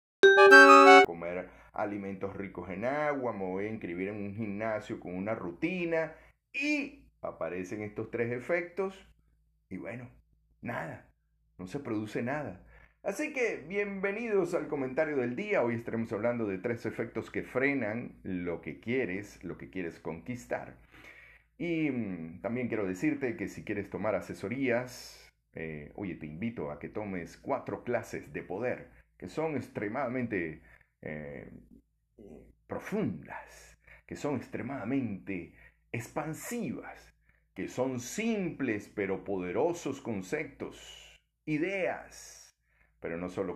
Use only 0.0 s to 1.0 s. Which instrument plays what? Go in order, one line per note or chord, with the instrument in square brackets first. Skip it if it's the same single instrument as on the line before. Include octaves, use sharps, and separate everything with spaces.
[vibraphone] G4
[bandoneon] D5 G#5
[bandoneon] C#4 E6 [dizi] G6
[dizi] D#6
F#5